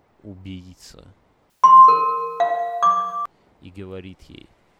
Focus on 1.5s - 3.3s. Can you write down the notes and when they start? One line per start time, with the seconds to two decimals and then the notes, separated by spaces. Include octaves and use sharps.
1.64 C6
1.88 A#4
2.40 F5
2.83 D6